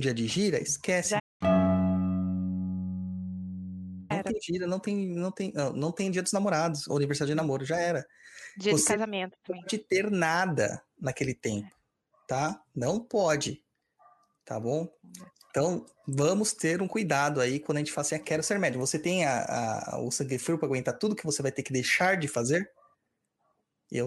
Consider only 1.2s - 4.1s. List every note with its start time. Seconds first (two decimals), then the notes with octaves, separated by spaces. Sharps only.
1.42 F#2 E5